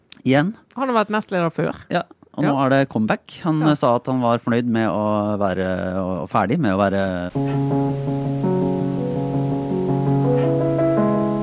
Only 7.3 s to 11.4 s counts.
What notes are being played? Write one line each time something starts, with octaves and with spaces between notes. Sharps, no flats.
C#3
C#3
C#3
C#3
C#3
C#3
F#3
C#3
C#3
B3
C#3
C#3
C#3
F#3
C#3
C#3
B3
E4
E4
E4
G#3
E4